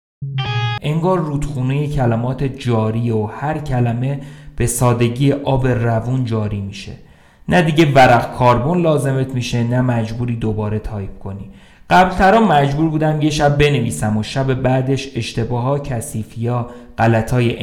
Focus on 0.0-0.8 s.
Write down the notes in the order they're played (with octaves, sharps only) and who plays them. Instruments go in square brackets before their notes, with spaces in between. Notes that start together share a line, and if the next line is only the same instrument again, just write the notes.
[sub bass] C#3
C3
[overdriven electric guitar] G4
[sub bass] A#2 [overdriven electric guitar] G#4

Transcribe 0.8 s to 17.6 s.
انگار رودخونه کلمات جاری و هر کلمه به سادگی آب روون جاری میشه. نه دیگه ورق کاربن لازمت میشه نه مجبوری دوباره تایپ کنی. قبلترا مجبور بودم یه شب بنویسم و شب بعدش اشتباه ها کثیفی ها غلط های